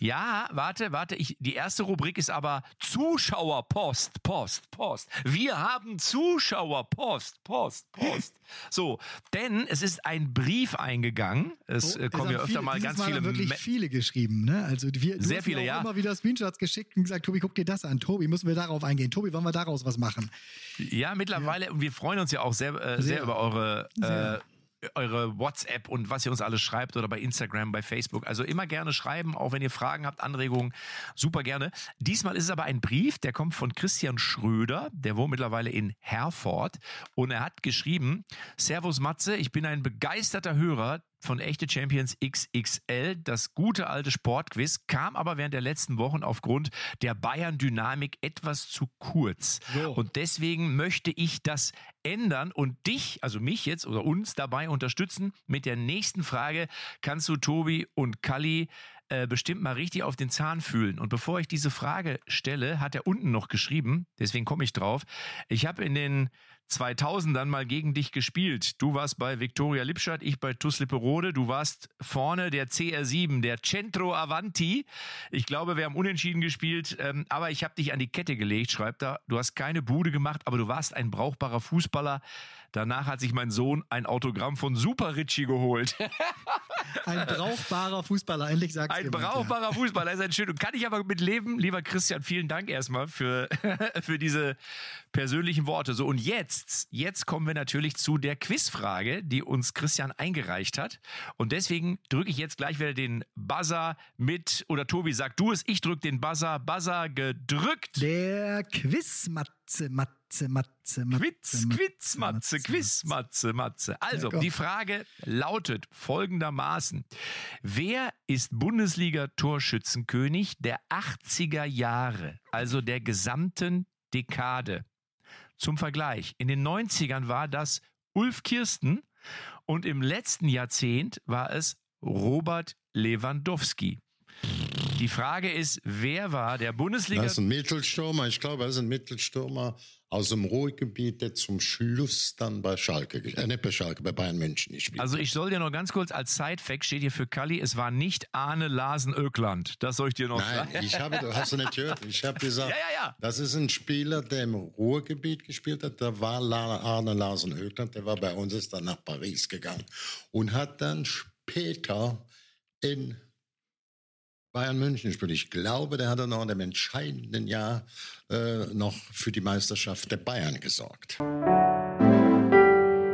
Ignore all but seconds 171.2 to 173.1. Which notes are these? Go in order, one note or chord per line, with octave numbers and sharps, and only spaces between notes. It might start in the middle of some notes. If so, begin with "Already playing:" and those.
Already playing: D3 D4
E4
F#3 F#4
A2 G3 C4 E4
G3 G4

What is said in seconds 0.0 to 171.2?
ja, warte, warte, ich, die erste Rubrik ist aber Zuschauerpost, Post, Post. Wir haben Zuschauerpost, Post, Post. So, denn es ist ein Brief eingegangen. Es äh, Oh, kommen ja öfter viele- mal ganz viele haben wirklich Me- viele geschrieben, ne? Also wir, Sehr viele, ja. immer wieder Screenshots geschickt und gesagt, Tobi, guck dir das an. Tobi, müssen wir darauf eingehen. Tobi, wollen wir daraus was machen? Ja, mittlerweile, und wir freuen uns ja auch sehr, äh, sehr. Sehr. über eure, Sehr. äh, eure WhatsApp und was ihr uns alles schreibt oder bei Instagram, bei Facebook. Also immer gerne schreiben, auch wenn ihr Fragen habt, Anregungen, super gerne. Diesmal ist es aber ein Brief, der kommt von Christian Schröder, der wohnt mittlerweile in Herford und er hat geschrieben, Servus Matze, ich bin ein begeisterter Hörer von Echte Champions XXL, das gute alte Sportquiz, kam aber während der letzten Wochen aufgrund der Bayern-Dynamik etwas zu kurz. So. Und deswegen möchte ich das ändern und dich, also mich jetzt oder uns dabei unterstützen. Mit der nächsten Frage kannst du Tobi und Kalli äh, bestimmt mal richtig auf den Zahn fühlen. Und bevor ich diese Frage stelle, hat er unten noch geschrieben, deswegen komme ich drauf. Ich habe in den 2000ern mal gegen dich gespielt. Du warst bei Viktoria Lipstadt, ich bei TuS Lipperode. Du warst vorne der CR7, der Centro Avanti. Ich glaube, wir haben unentschieden gespielt, ähm, aber ich habe dich an die Kette gelegt, schreibt er. Du hast keine Bude gemacht, aber du warst ein brauchbarer Fußballer. Danach hat sich mein Sohn ein Autogramm von Super Richie geholt. Ein brauchbarer Fußballer, endlich sagst Ein jemand, ja. brauchbarer Fußballer, ist ein schön. Kann ich aber mit leben, lieber Christian, vielen Dank erstmal für, für diese persönlichen Worte. So, und jetzt, jetzt kommen wir natürlich zu der Quizfrage, die uns Christian eingereicht hat. Und deswegen drücke ich jetzt gleich wieder den Buzzer mit, oder Tobi, sag du es, ich drücke den Buzzer, Buzzer gedrückt. Der Quiz, Matze, Matze, Matze. Quiz, Quiz, Matze, Quiz, Matze. Also, Ja, die Frage lautet folgendermaßen. Wer ist Bundesliga-Torschützenkönig der 80er Jahre, also der gesamten Dekade? Zum Vergleich, in den 90ern war das Ulf Kirsten und im letzten Jahrzehnt war es Robert Lewandowski. Die Frage ist, wer war der Bundesliga Das ist ein Mittelstürmer, ich glaube, er ist ein Mittelstürmer aus dem Ruhrgebiet, der zum Schluss dann bei Schalke, äh, nicht bei Schalke, bei Bayern München gespielt Also ich soll dir noch ganz kurz als Side-Fact steht hier für Kalli, es war nicht Arne Larsen Ökland. Das soll ich dir noch Nein, sagen. ich habe, hast du nicht gehört, ich habe gesagt, Ja, ja, ja. das ist ein Spieler, der im Ruhrgebiet gespielt hat, da war Arne Larsen Högland, der war bei uns, ist dann nach Paris gegangen und hat dann später in Bayern München gespielt. Ich glaube, der hat dann noch in dem entscheidenden Jahr äh, noch für die Meisterschaft der Bayern gesorgt.